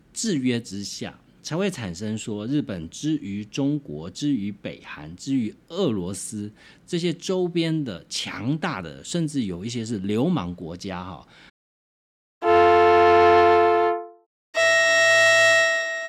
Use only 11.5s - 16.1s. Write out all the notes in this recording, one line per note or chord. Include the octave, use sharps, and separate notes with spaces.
F4 A4
E5 A#6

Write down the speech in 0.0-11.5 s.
制约之下。才会产生说，日本之于中国、之于北韩、之于俄罗斯这些周边的强大的，甚至有一些是流氓国家哈，